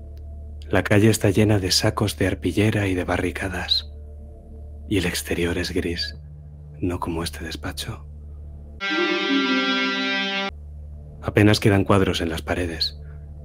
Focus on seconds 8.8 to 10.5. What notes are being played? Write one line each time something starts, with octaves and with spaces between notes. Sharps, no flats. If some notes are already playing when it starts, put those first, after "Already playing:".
Already playing: G3
D#4
F4
C#4
C4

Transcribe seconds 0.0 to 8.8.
La calle está llena de sacos de arpillera y de barricadas, y el exterior es gris, no como este despacho.